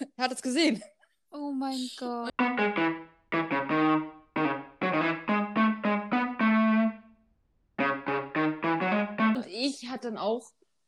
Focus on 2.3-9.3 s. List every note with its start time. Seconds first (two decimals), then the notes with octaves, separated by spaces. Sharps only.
2.40 B3
2.59 G#3
2.77 E3
3.34 E3
3.52 C#3
3.71 D#3
4.37 D#3
4.45 C#3
4.83 F#3
4.94 D#3
5.01 E3
5.29 G#3
5.57 A3
5.85 G#3
6.13 B3
6.40 A3
7.80 C#3
8.08 C#3
8.36 D#3
8.64 E3
8.81 F#3
8.92 G#3
9.20 A3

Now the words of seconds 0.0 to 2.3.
Er hat es gesehen. Oh mein Gott.